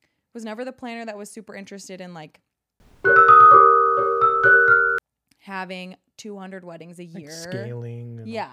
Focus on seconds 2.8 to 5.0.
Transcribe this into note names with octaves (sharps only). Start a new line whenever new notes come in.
G4 A#4 C#5 F#6
E6
D#6
D#6
G4 A#4 C#5 D6
G4 A#4 C#5
E6
G4 A#4 C#5 F#6
F6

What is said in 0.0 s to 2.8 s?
was never the planner that was super interested in like